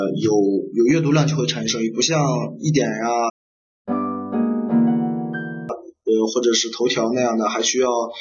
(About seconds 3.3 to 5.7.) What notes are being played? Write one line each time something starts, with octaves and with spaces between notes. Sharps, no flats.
G2 B3 D4 E5 D6
G#3 A#3 F#4 G#4 D#5
D3 E3 A#3 E4
F#5
G6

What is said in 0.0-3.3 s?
有有阅读量就会产生收益，不像一点呀。